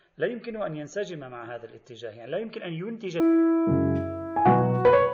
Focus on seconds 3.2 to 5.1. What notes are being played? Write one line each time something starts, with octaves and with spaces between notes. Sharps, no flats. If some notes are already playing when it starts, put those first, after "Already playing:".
Already playing: E4
F#2 C#3 G#3
G#5
B2 F#3 B3 F#4 F#5
B4
C#5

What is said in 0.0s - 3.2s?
لا يمكن أن ينسجم مع هذا الاتجاه يعني لا يمكن أن ينتج